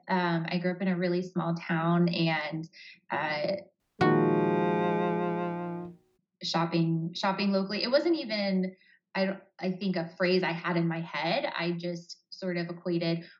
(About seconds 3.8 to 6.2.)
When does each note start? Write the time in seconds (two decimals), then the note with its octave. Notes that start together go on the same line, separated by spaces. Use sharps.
4.01 A#2 D#3 F3 G#3 F#4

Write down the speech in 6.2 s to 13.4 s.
shopping shopping locally. It wasn't even I I think a phrase I had in my head. I just sort of equated